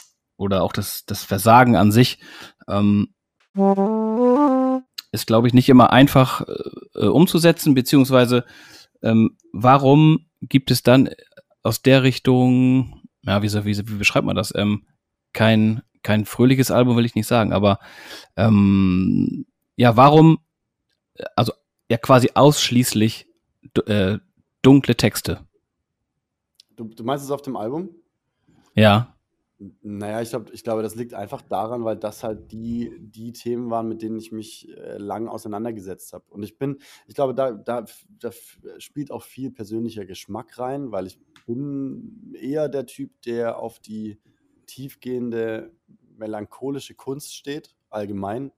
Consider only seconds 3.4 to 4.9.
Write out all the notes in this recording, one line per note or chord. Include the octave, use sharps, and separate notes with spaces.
G3
G3
A3
B3
D4
C4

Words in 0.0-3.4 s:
oder auch das, das Versagen an sich, ähm,